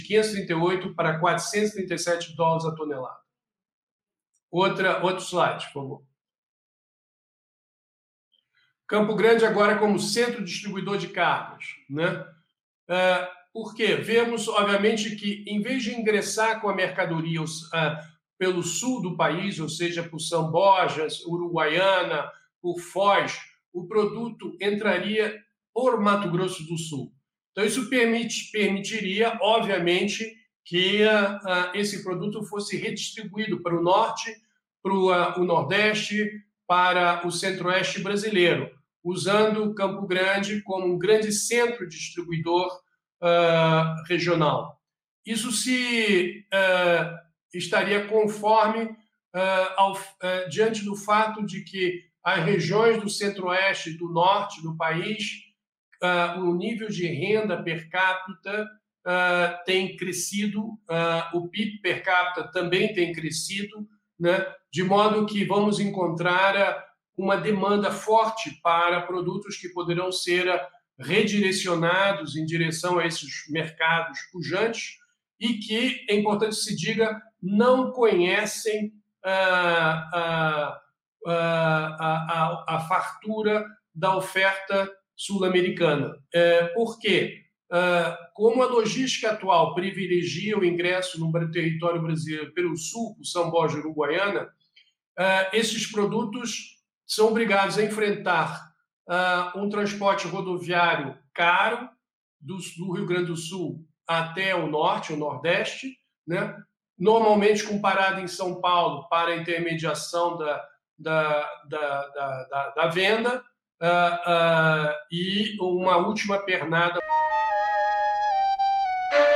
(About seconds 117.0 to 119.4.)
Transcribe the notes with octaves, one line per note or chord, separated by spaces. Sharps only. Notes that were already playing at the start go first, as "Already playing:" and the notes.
Already playing: D#5
A#5
A5
G#5
G5
G5
F#5
D5 F5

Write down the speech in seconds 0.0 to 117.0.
538 para 437 dólares a tonelada. Outra, outro slide, por favor. Campo Grande agora como centro distribuidor de cargas. Né? É, por quê? Vemos, obviamente, que em vez de ingressar com a mercadoria é, pelo sul do país, ou seja, por São Borjas, Uruguaiana, por Foz, o produto entraria por Mato Grosso do Sul. Então, isso permite, permitiria, obviamente, que uh, esse produto fosse redistribuído para o norte, para o, uh, o nordeste, para o centro-oeste brasileiro usando Campo Grande como um grande centro distribuidor uh, regional. Isso se estaria conforme ao, diante do fato de que as regiões do centro-oeste e do norte do país, o nível de renda per capita tem crescido, o PIB per capita também tem crescido, né? de modo que vamos encontrar uma demanda forte para produtos que poderão ser redirecionados em direção a esses mercados pujantes e que, é importante se diga, não conhecem a, a, a, a fartura da oferta sul-americana. É, por quê? como a logística atual privilegia o ingresso no território brasileiro pelo sul, por São Borja Uruguaiana, esses produtos são obrigados a enfrentar uh, um transporte rodoviário caro do, do, Rio Grande do Sul até o norte, o nordeste, né? normalmente com parada em São Paulo para intermediação da, da, da, da, da venda uh, uh, e uma última pernada